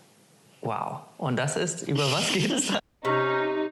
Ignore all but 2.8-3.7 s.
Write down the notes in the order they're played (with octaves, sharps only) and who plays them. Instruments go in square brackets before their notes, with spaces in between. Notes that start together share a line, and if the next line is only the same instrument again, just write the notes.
[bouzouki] C3 [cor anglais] C#4 [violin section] D#4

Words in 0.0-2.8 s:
Wow. Und das ist, über was geht es da?